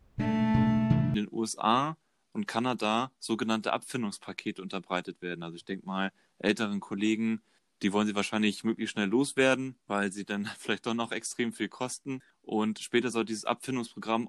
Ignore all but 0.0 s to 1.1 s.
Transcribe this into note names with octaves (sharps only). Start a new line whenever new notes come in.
B2 G#3 A3 D4
B2 G#3 D4
C3 E3 G#3 D4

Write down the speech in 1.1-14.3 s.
den USA und Kanada sogenannte Abfindungspakete unterbreitet werden. Also ich denke mal, älteren Kollegen die wollen sie wahrscheinlich möglichst schnell loswerden, weil sie dann vielleicht doch noch extrem viel kosten. Und später soll dieses Abfindungsprogramm